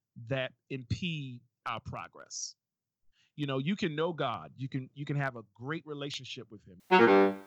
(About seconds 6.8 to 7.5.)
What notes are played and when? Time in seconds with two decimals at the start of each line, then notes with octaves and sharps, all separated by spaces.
6.91 F#3
6.98 A#2
7.06 G2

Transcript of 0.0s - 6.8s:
that impede our progress. You know, you can know God. You can you can have a great relationship with him.